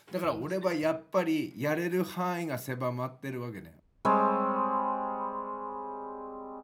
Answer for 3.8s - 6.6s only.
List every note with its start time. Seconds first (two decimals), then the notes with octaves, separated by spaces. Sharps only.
4.05 G3 G#3 C4 C#5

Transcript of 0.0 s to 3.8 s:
だから俺はやっぱりやれる範囲が狭まってるわけね。